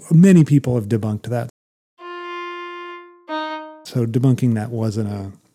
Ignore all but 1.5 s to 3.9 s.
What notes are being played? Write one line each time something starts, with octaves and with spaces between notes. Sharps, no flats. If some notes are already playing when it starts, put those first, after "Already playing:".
F4
D#4